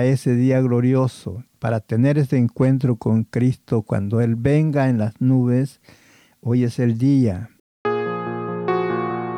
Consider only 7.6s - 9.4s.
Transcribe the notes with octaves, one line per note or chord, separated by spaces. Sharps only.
A#2 G#4
F3
A#2
F3
F3 F#4
A#2
A#2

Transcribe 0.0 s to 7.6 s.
ese día glorioso, para tener ese encuentro con Cristo cuando Él venga en las nubes. Hoy es el día